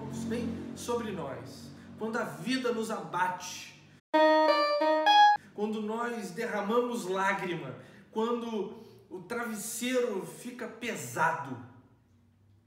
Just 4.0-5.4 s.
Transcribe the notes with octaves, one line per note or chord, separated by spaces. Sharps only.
D#4
D5
D#4
G#5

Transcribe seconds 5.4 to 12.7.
quando nós derramamos lágrima, quando o travesseiro fica pesado,